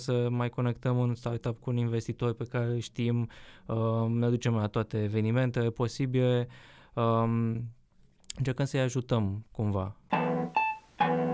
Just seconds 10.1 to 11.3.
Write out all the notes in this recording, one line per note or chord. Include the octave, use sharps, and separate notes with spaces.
F#2 E3 B3 A5
A5
F#2 E3 B3 G#5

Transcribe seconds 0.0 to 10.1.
să mai conectăm un startup cu un investitor pe care îl știm, um, ne ducem la toate evenimentele posibile, um, încercăm să-i ajutăm cumva.